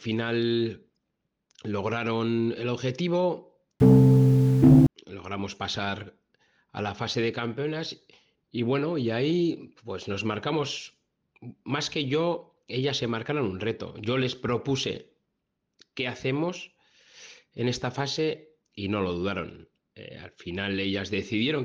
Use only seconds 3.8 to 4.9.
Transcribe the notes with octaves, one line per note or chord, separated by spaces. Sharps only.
C3 G3 C4 A4
D3 C4 E4